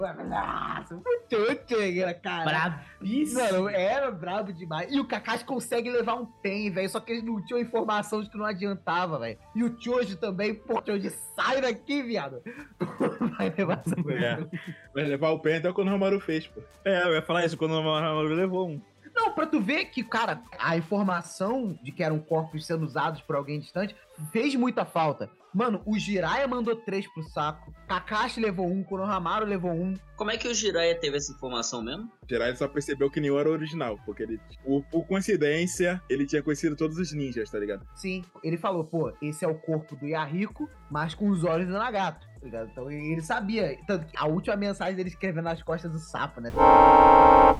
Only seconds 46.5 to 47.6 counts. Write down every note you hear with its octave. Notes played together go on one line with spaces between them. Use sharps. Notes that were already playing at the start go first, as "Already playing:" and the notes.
C4 C#4 D#4 A4 A#4 C5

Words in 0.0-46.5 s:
Nossa, o Choji, cara. Brabíssima. Mano, era brabo demais. E o Kakashi consegue levar um pen, velho. Só que eles não tinham informação de que não adiantava, velho. E o Choji também, pô, Choji, sai daqui, viado. Vai levar essa coisa. Vai levar o pé até o que o Nohamaru fez, pô. É, eu ia falar isso quando o Maru levou um. Não, pra tu ver que, cara, a informação de que eram corpos sendo usados por alguém distante fez muita falta. Mano, o Jiraiya mandou três pro saco. Kakashi levou um, Konohamaru levou um. Como é que o Jiraiya teve essa informação mesmo? Jiraiya só percebeu que nenhum era original, porque ele, por, por coincidência, ele tinha conhecido todos os ninjas, tá ligado? Sim, ele falou, pô, esse é o corpo do Yahiko, mas com os olhos do Nagato, tá ligado? Então ele sabia. Tanto que a última mensagem dele escrevendo nas costas do sapo, né?